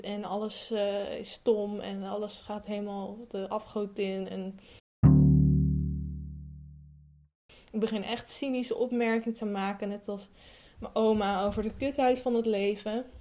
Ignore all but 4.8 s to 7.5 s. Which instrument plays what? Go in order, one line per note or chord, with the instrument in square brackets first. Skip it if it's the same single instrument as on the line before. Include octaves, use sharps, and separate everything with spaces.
[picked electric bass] D2 D3 F#3 C4